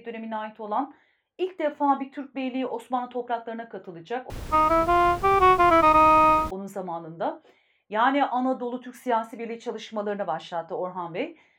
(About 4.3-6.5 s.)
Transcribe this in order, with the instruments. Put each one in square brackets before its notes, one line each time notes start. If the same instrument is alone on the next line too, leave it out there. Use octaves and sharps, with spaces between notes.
[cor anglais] D#4
E4
F4
G4
F#4
F4
E4
D#4
D#4